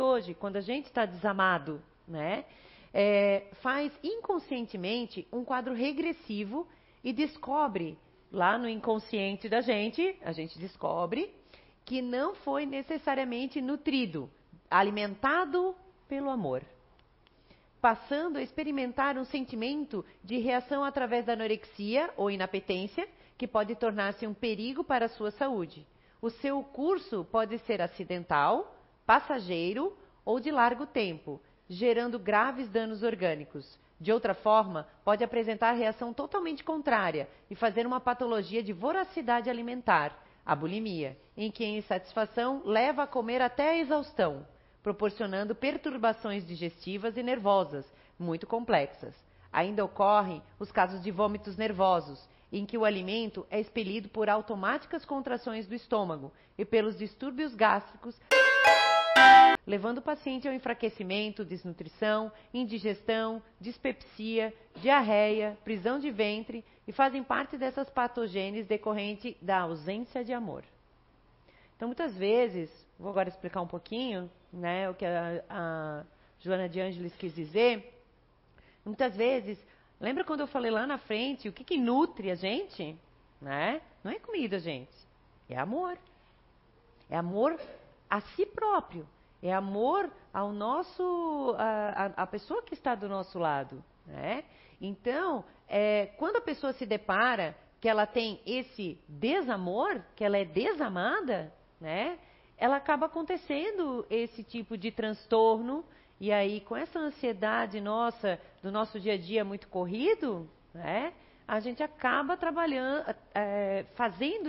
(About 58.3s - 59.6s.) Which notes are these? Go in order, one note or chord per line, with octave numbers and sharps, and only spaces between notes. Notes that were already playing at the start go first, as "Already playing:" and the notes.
C5 C#5
E5 G#5
C4 E4 G4 G6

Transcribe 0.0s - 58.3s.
hoje, quando a gente está desamado, né? É, faz inconscientemente um quadro regressivo e descobre, lá no inconsciente da gente, a gente descobre que não foi necessariamente nutrido, alimentado pelo amor. Passando a experimentar um sentimento de reação através da anorexia ou inapetência, que pode tornar-se um perigo para a sua saúde. O seu curso pode ser acidental, passageiro ou de largo tempo, gerando graves danos orgânicos. De outra forma, pode apresentar reação totalmente contrária e fazer uma patologia de voracidade alimentar, a bulimia, em que a insatisfação leva a comer até a exaustão, proporcionando perturbações digestivas e nervosas muito complexas. Ainda ocorrem os casos de vômitos nervosos, em que o alimento é expelido por automáticas contrações do estômago e pelos distúrbios gástricos,